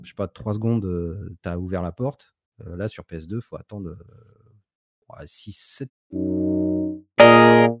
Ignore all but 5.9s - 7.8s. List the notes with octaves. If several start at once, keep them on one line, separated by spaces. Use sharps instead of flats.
F#2 C#4 D#4
A#2 G#4 A#4 D5 D#5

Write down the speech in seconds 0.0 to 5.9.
je sais pas 3 secondes, euh, t'as ouvert la porte. Euh, là sur PS2, faut attendre euh, 6-7